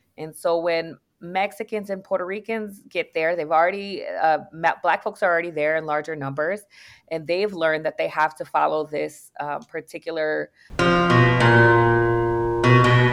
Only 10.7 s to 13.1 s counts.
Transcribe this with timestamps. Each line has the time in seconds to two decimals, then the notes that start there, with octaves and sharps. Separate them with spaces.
10.79 F3
11.10 B2
11.40 A#2
12.64 B2
12.84 B2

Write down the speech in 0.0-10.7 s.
And so when Mexicans and Puerto Ricans get there. They've already, uh, black folks are already there in larger numbers, and they've learned that they have to follow this uh, particular